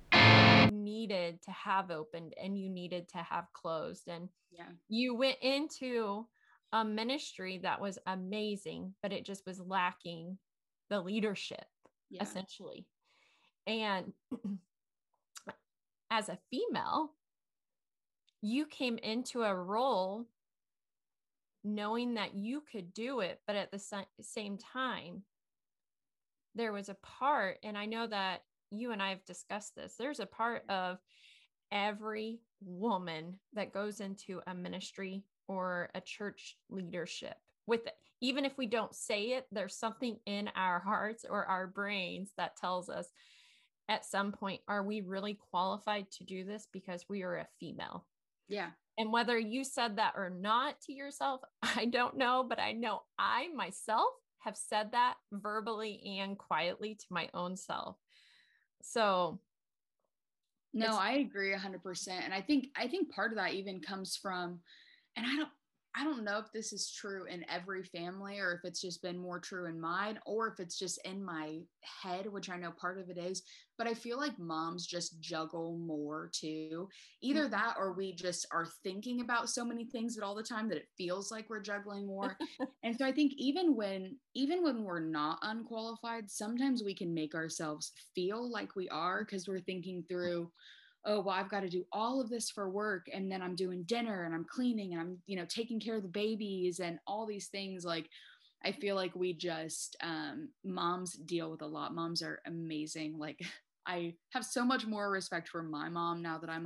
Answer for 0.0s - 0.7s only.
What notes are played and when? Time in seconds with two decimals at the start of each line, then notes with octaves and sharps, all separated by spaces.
0.13 F2 A2 C#3 F3 A3 F4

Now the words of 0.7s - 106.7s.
needed to have opened and you needed to have closed. And yeah. you went into a ministry that was amazing, but it just was lacking the leadership, yeah. essentially. And as a female, you came into a role knowing that you could do it, but at the same time, there was a part, and I know that you and I have discussed this, there's a part of every woman that goes into a ministry or a church leadership with it. Even if we don't say it, there's something in our hearts or our brains that tells us at some point, are we really qualified to do this because we are a female? Yeah. And whether you said that or not to yourself, I don't know, but I know I myself have said that verbally and quietly to my own self. So no, I agree 100%. And I think I think part of that even comes from and I don't I don't know if this is true in every family or if it's just been more true in mine or if it's just in my head, which I know part of it is. But I feel like moms just juggle more too. Either mm-hmm. that or we just are thinking about so many things at all the time that it feels like we're juggling more. and so I think even when even when we're not unqualified, sometimes we can make ourselves feel like we are because we're thinking through oh well i've got to do all of this for work and then i'm doing dinner and i'm cleaning and i'm you know taking care of the babies and all these things like i feel like we just um, moms deal with a lot. Moms are amazing. Like i have so much more respect for my mom now that i'm